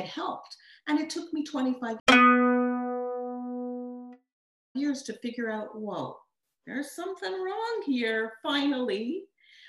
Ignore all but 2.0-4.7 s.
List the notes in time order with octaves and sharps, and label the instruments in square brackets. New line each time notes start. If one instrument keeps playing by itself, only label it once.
[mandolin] B3 C4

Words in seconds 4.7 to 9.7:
years to figure out, whoa, there's something wrong here, finally